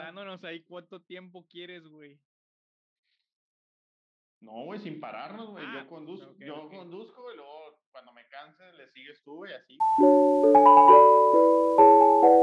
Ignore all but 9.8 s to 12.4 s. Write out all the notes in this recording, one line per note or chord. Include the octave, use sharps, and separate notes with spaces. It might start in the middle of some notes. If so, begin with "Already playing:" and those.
Already playing: A5
D4 F#4 C#5
D4 A4 C#5
G#5
B5
G#5
F#4 A4 D5 B5
E4 B4 D5
E4 G#4 C#5 A5
G#5
E4 B4 D5 F#5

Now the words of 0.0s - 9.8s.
Parándonos ahí, ¿cuánto tiempo quieres, güey? No, güey, sin pararnos, güey. yo ah, conduzco, yo conduzco y luego cuando me canse le sigues tú, güey, así,